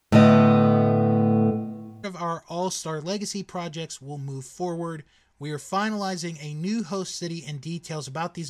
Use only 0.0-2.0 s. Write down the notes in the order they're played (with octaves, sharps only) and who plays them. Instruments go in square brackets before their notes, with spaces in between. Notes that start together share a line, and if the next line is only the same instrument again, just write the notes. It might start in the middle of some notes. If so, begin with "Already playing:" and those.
[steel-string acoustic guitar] A2 D3 A3 B3 D#5